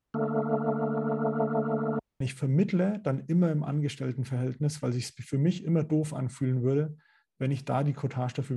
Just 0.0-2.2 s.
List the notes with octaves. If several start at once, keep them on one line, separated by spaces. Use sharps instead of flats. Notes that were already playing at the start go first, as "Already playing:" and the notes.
D3 A3 A#3